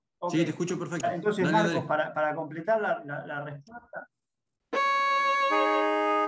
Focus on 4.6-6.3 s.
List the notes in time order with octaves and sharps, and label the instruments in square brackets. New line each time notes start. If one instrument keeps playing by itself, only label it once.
[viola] C#5
[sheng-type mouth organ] D#4 G#4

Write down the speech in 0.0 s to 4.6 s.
Sí, te escucho perfecto. Entonces, Marcos, Para, completar la, respuesta,